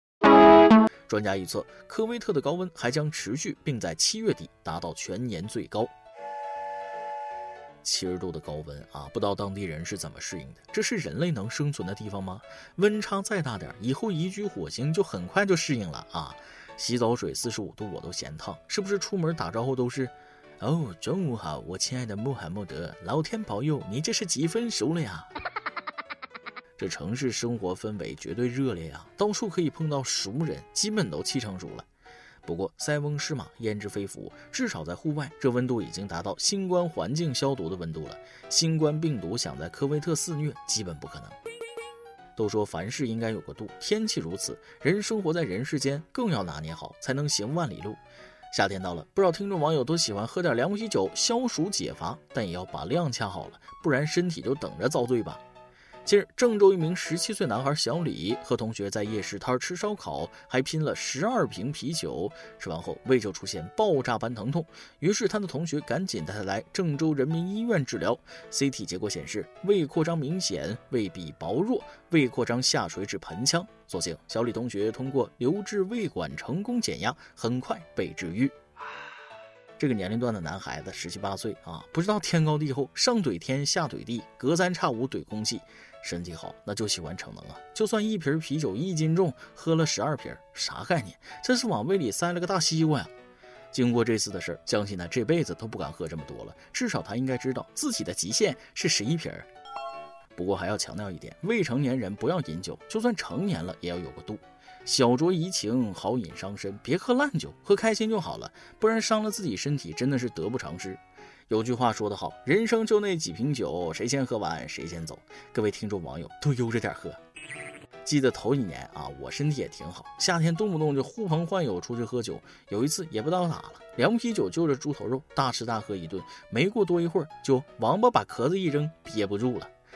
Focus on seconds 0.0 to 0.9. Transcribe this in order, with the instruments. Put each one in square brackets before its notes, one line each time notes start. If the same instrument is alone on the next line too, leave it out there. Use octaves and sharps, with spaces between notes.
[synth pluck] G#3 C#4 [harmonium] E4 G#4
[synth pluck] A3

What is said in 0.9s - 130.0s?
专家预测，科威特的高温还将持续，并在七月底达到全年最高。七十度的高温啊，不知道当地人是怎么适应的。这是人类能生存的地方吗？温差再大点，以后移居火星就很快就适应了啊！洗澡水四十五度我都嫌烫，是不是出门打招呼都是？哦，中午好，我亲爱的穆罕默德，老天保佑，你这是几分熟了呀？这城市生活氛围绝对热烈呀，到处可以碰到熟人，基本都气成熟了。不过塞翁失马焉知非福，至少在户外，这温度已经达到新冠环境消毒的温度了。新冠病毒想在科威特肆虐，基本不可能。都说凡事应该有个度，天气如此，人生活在人世间，更要拿捏好，才能行万里路。夏天到了，不少听众网友都喜欢喝点凉啤酒消暑解乏，但也要把量掐好了，不然身体就等着遭罪吧。近日，郑州一名十七岁男孩小李和同学在夜市摊吃烧烤，还拼了十二瓶啤酒。吃完后，胃就出现爆炸般疼痛，于是他的同学赶紧带他来郑州人民医院治疗。CT 结果显示，胃扩张明显，胃壁薄弱，胃扩张下垂至盆腔。所幸，小李同学通过留置胃管成功减压，很快被治愈。这个年龄段的男孩子十七八岁啊，不知道天高地厚，上怼天下怼地，隔三差五怼空气。身体好，那就喜欢逞能啊！就算一瓶啤酒一斤重，喝了十二瓶，啥概念？这是往胃里塞了个大西瓜呀！经过这次的事儿，相信呢这辈子都不敢喝这么多了。至少他应该知道自己的极限是十一瓶。不过还要强调一点，未成年人不要饮酒，就算成年了也要有个度。小酌怡情，好饮伤身。别喝烂酒，喝开心就好了，不然伤了自己身体，真的是得不偿失。有句话说得好，人生就那几瓶酒，谁先喝完谁先走。各位听众网友都悠着点喝。记得头几年啊，我身体也挺好，夏天动不动就呼朋唤友出去喝酒。有一次也不知道咋了，凉啤酒就着猪头肉，大吃大喝一顿。没过多一会儿，就王八把壳子一扔，憋不住了。